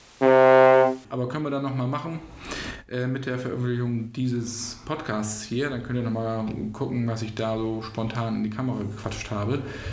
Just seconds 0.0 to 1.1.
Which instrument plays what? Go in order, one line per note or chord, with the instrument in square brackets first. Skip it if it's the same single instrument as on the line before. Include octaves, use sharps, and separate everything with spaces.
[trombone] C3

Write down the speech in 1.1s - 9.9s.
Aber können wir dann nochmal machen äh, mit der Veröffentlichung dieses Podcasts hier. Dann könnt ihr nochmal gucken, was ich da so spontan in die Kamera gequatscht habe.